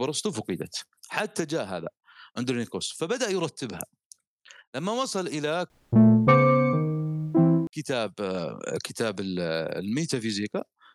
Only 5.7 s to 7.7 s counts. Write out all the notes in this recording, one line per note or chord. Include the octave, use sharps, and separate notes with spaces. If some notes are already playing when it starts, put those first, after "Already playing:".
A#2 A3
C#3 B3 C5 D6 C#7
D#3
E3 C4 E4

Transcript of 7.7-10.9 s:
كتاب كتاب الميتافيزيقا